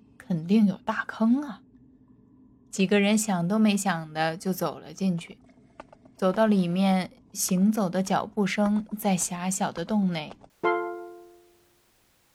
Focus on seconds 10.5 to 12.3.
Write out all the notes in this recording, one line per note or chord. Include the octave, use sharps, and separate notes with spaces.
F4 A4 F5 C6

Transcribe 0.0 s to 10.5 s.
肯定有大坑啊！几个人想都没想的就走了进去。走到里面，行走的脚步声在狭小的洞内